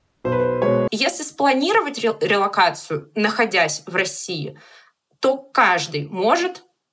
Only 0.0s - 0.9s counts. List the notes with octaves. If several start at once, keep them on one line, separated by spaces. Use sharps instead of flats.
B1 C5
B4
C5
B2 G#3 C#5